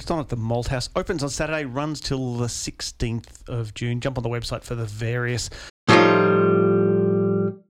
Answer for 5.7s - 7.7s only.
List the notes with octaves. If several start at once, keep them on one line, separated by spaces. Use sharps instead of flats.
A2 F3 G3 A3 D#4 F4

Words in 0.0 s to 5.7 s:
It's on at the Malthouse. Opens on Saturday, runs till the 16th of June. Jump on the website for the various